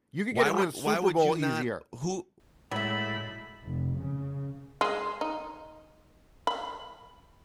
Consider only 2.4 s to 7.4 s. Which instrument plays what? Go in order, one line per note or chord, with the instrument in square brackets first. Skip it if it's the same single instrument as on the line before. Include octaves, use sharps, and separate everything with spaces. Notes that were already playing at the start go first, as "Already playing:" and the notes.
[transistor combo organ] A2 E4 [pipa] F#3 E5 [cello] G#3 [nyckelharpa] B5
[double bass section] F1
C#3
[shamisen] G#3
D#4
B5